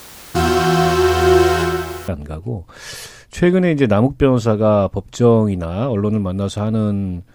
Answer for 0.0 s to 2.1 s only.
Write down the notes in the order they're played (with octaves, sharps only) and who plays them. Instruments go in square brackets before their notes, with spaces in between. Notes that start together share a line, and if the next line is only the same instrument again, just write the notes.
[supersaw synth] E2 F4 F#4 E6 G6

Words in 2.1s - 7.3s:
안 가고 최근에 이제 남욱 변호사가 법정이나 언론을 만나서 하는